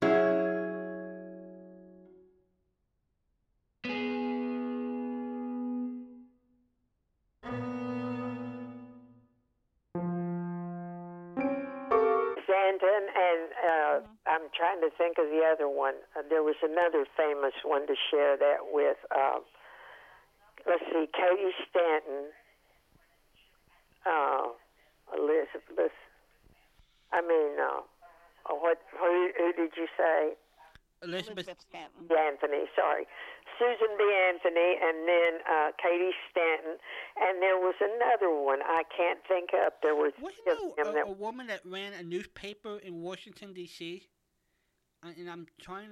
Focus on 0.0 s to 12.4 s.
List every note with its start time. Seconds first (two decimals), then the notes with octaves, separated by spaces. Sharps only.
0.02 F#3 C#4 E4 G#4
3.85 B3 G#4
7.43 A#2 B3
9.95 F3
11.37 C4 C#4 D7
11.91 G4 A4 A#4 F5 C#6 D6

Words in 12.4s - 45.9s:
Stanton, and uh, I'm trying to think of the other one. Uh, there was another famous one to share that with. Uh, let's see, Katie Stanton, uh, Elizabeth. I mean, uh, what? Who, who did you say? Elizabeth. Elizabeth Stanton. Anthony, sorry. Susan B. Anthony, and then uh, Katie Stanton, and there was another one I can't think of. There was there a, that a woman that ran a newspaper in Washington D.C. And I'm trying